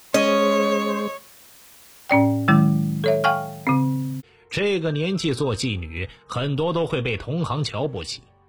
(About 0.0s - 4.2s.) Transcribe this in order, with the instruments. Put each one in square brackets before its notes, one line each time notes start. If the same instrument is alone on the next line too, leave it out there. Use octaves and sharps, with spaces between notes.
[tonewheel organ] G#3 C5 [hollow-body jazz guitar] C#4 [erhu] C#5 [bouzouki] D#5
[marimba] A2 C#4 D5 G5
D#3 F#3 G#3 E4
A4 C#5 E5
F5 G5 G#5 C#6 F6
C#3 C4